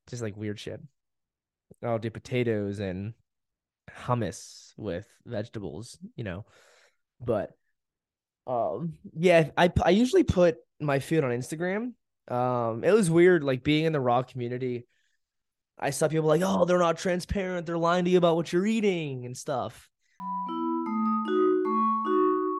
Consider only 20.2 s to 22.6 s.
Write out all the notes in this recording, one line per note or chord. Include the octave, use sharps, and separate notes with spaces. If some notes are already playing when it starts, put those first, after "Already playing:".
Already playing: F#3 B5
B3 E4
A3 D#6
D#6
D#4 F#4 D#6
A3 C#6
D#4 F#4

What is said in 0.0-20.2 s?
Just like weird shit. I'll do potatoes and hummus with vegetables, you know. But um yeah, I I usually put my food on Instagram. Um it was weird like being in the raw community. I saw people like, "Oh, they're not transparent. They're lying to you about what you're eating and stuff."